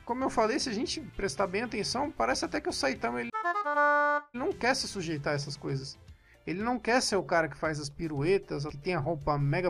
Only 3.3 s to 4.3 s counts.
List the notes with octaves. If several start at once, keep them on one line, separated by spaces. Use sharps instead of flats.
A4
F4
G#4
D4
D4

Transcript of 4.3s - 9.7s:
não quer se sujeitar a essas coisas. Ele não quer ser o cara que faz as piruetas, que tem a roupa mega